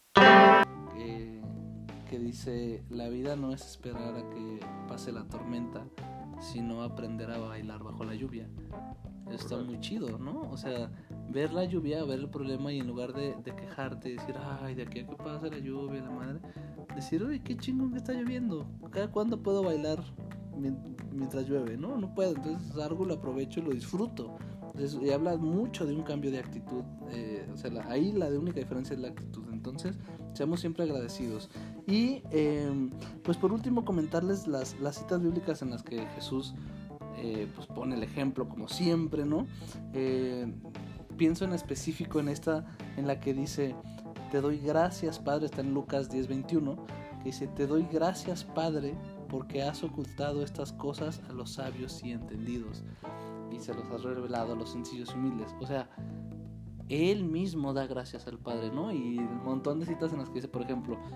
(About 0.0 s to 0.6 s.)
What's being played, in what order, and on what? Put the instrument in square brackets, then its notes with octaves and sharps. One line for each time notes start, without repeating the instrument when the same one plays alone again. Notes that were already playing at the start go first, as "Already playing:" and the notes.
[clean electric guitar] G3
C4
A3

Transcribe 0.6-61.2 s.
que, que dice, la vida no es esperar a que pase la tormenta, sino aprender a bailar bajo la lluvia. Está muy chido, ¿no? O sea, ver la lluvia, ver el problema y en lugar de, de quejarte, decir, ay, de aquí a que pasa la lluvia, la madre, decir, uy, qué chingón que está lloviendo. ¿Cada cuándo puedo bailar mientras llueve? No, no puedo. Entonces algo lo aprovecho y lo disfruto. y habla mucho de un cambio de actitud. Eh, o sea, ahí la de única diferencia es la actitud. Entonces, seamos siempre agradecidos. Y em, pues por último comentarles las, las citas bíblicas en las que Jesús eh, pues pone el ejemplo como siempre, ¿no? Eh, pienso en específico en esta en la que dice, te doy gracias Padre, está en Lucas 10:21, que dice, te doy gracias Padre porque has ocultado estas cosas a los sabios y entendidos y se los has revelado a los sencillos y humildes. O sea, él mismo da gracias al Padre, ¿no? Y un montón de citas en las que dice, por ejemplo,